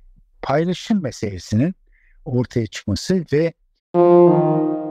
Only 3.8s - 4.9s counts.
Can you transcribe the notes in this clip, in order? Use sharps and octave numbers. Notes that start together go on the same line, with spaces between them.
F3
D#3